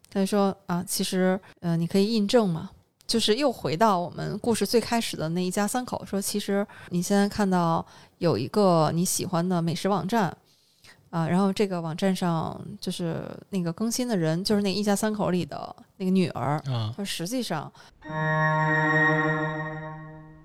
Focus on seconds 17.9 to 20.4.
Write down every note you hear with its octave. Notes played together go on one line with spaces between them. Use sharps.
D#3 A#6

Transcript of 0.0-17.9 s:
他就说啊，其实呃，你可以印证嘛，就是又回到我们故事最开始的那一家三口，说其实你现在看到有一个你喜欢的美食网站。啊，然后这个网站上就是那个更新的人，就是那一家三口里的那个女儿，啊，说实际上，